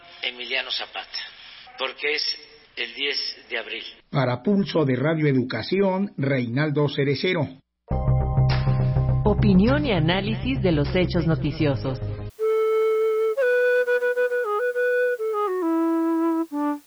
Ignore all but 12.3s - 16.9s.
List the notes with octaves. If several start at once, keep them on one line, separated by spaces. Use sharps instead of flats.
A4
C#5
B4
B4
B4
B4
B4
G#4
B4
B4
A4
G#4
F#4
E4
D4